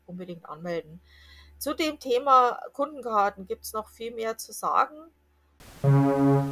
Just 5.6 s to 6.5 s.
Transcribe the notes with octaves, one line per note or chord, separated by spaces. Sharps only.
C#3